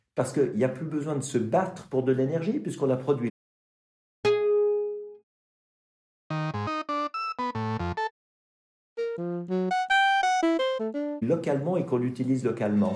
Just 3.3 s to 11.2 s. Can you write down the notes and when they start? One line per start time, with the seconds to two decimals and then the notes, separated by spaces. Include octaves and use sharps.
4.25 G#4
6.30 D#3
6.54 G#2
6.67 D#4
6.89 D4
7.14 E6
7.39 B3
7.55 A2
7.80 F2
7.97 A4
8.98 A#4
9.18 F3
9.50 F#3
9.71 F#5
9.90 G5
10.23 F#5
10.43 E4
10.59 C5
10.79 A3
10.94 D4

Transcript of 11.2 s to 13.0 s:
localement et qu'on l'utilise localement.